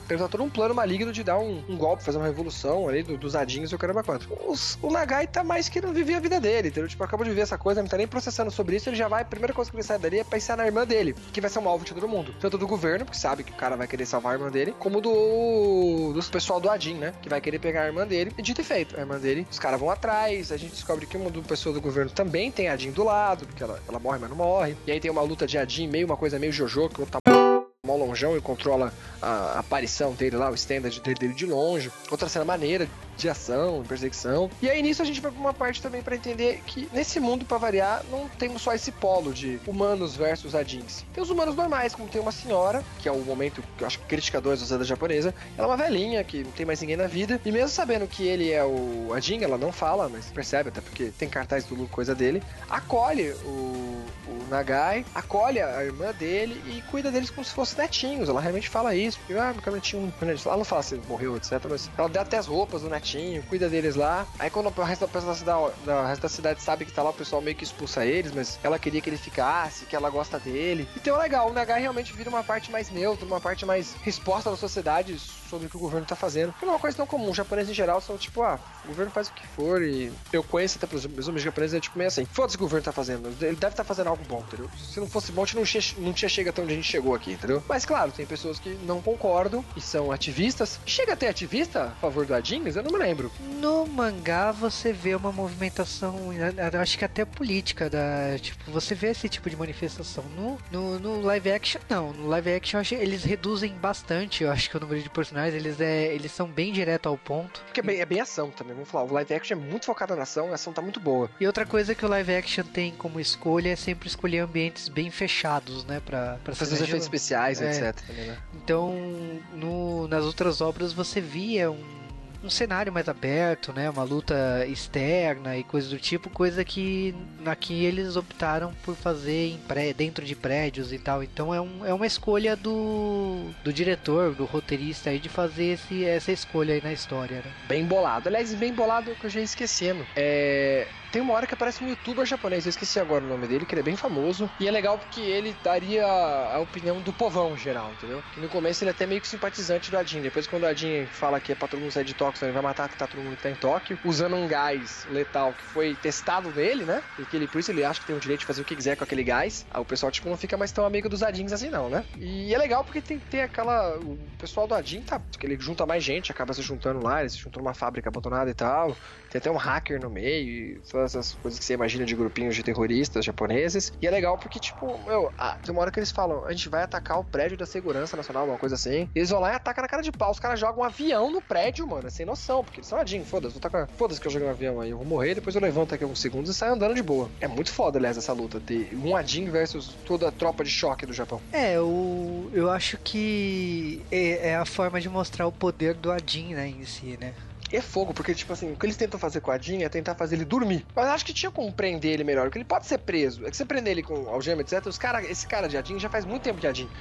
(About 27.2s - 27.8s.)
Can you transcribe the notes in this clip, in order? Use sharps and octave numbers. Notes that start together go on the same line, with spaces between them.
B3 G4 B4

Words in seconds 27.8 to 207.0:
mó longeão e controla a, aparição dele lá, o standard dele de longe. Outra cena maneira de ação, perseguição. E aí nisso a gente vai pra uma parte também para entender que nesse mundo, para variar, não temos só esse polo de humanos versus Adins. Tem os humanos normais, como tem uma senhora, que é o momento que eu acho que critica dois da japonesa. Ela é uma velhinha que não tem mais ninguém na vida. E mesmo sabendo que ele é o Adin, ela não fala, mas percebe, até porque tem cartaz do coisa dele, acolhe o Nagai acolhe a irmã dele e cuida deles como se fossem netinhos. Ela realmente fala isso, porque, ah, meu netinho. Ela não fala se morreu, etc. Mas ela dá até as roupas do netinho, cuida deles lá. Aí quando o resto da, da cidade, da, resto da cidade sabe que tá lá, o pessoal meio que expulsa eles, mas ela queria que ele ficasse, que ela gosta dele. Então é legal, o Nagai realmente vira uma parte mais neutra, uma parte mais resposta da sociedade sobre o que o governo tá fazendo. Que é uma coisa tão comum. Os japoneses em geral são tipo, ah, o governo faz o que for e eu conheço até pelos meus amigos japoneses, é tipo meio assim, foda-se o governo tá fazendo, ele deve estar tá fazendo algo bom, entendeu? Se não fosse bom, a gente não, che não tinha chegado até onde a gente chegou aqui, entendeu? Mas claro, tem pessoas que não concordam e são ativistas. Chega até ativista a favor do Adins? Eu não me lembro. No mangá você vê uma movimentação, acho que até política, da, tipo, você vê esse tipo de manifestação. No, no, no live action, não. No live action eles reduzem bastante, eu acho que o número de personagens, eles, é, eles são bem direto ao ponto. Porque é bem, é bem ação também, vamos falar. O live action é muito focado na ação, a ação tá muito boa. E outra coisa que o live action tem como escolha é sempre escolher ambientes bem fechados, né? Pra, pra fazer os efeitos especiais, é. etc. Né? Então, no, nas outras obras você via um um cenário mais aberto, né? Uma luta externa e coisas do tipo, coisa que aqui eles optaram por fazer em pré, dentro de prédios e tal. Então é, um, é uma escolha do, do diretor, do roteirista aí de fazer esse, essa escolha aí na história, né? Bem bolado. Aliás, bem bolado que eu já esquecendo. É tem uma hora que aparece um youtuber japonês, eu esqueci agora o nome dele, que ele é bem famoso. E é legal porque ele daria a opinião do povão geral, entendeu? Que no começo ele é até meio que simpatizante do Adin. Depois, quando o Adin fala que é pra todo mundo sair de Tóquio, ele vai matar que tá todo mundo que tá em Tóquio, usando um gás letal que foi testado nele, né? Porque ele, por isso ele acha que tem o direito de fazer o que quiser com aquele gás. Aí o pessoal, tipo, não fica mais tão amigo dos Adins assim, não, né? E é legal porque tem que ter aquela. O pessoal do Adin tá. Porque ele junta mais gente, acaba se juntando lá, ele se juntou numa fábrica abandonada e tal. Tem até um hacker no meio e essas coisas que você imagina de grupinhos de terroristas japoneses. E é legal porque, tipo, meu, ah, tem uma hora que eles falam: a gente vai atacar o prédio da Segurança Nacional, uma coisa assim. Eles vão lá e atacam na cara de pau. Os caras jogam um avião no prédio, mano, é sem noção, porque eles são adinho, foda-se, foda-se que eu joguei um avião aí, eu vou morrer, depois eu levanto aqui alguns segundos e saio andando de boa. É muito foda, aliás, essa luta de um Adin versus toda a tropa de choque do Japão. É, o, eu acho que é, é a forma de mostrar o poder do Adin, né, em si, né? É fogo, porque, tipo assim, o que eles tentam fazer com a Jean é tentar fazer ele dormir. Mas acho que tinha como prender ele melhor, porque ele pode ser preso. É que você prender ele com algema, etc. Os cara, esse cara de Adin já faz muito tempo de Adin.